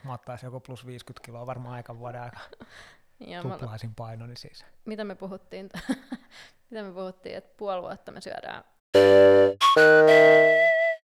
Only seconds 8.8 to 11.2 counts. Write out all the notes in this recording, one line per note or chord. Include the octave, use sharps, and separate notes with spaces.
G2 D5
C#6
D#3 F#6
E5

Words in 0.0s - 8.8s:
mä ottaisin joku plus 50 kiloa varmaan aika vuoden aika Ja mä, tuplaisin painoni siis. mitä me puhuttiin, mitä me puhuttiin, että puoli vuotta me syödään